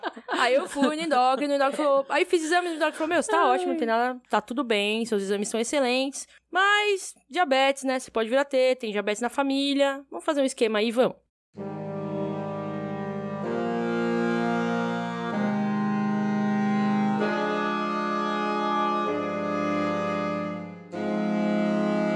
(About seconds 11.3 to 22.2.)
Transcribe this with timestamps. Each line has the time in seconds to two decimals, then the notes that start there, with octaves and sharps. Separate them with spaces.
11.55 G#2 D#3 G3
13.42 A#2 F3 A#3
15.30 C3 D#3 G#3
17.18 F3 G#3 D4 G#4 D#5
19.05 G2 F3 G#3 D4 G#4
20.93 G#2 F3 G#3 C4